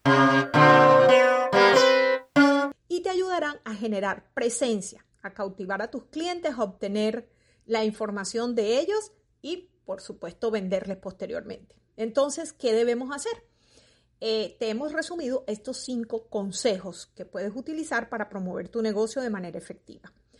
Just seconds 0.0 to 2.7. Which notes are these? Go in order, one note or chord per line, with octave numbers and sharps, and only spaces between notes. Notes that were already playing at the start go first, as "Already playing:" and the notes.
C3
A#2 D3 C4
B3
G3 A#3 B3
C4 B4
C#4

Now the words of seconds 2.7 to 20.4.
y te ayudarán a generar presencia, a cautivar a tus clientes, a obtener la información de ellos y, por supuesto, venderles posteriormente. Entonces, ¿qué debemos hacer? Eh, te hemos resumido estos cinco consejos que puedes utilizar para promover tu negocio de manera efectiva.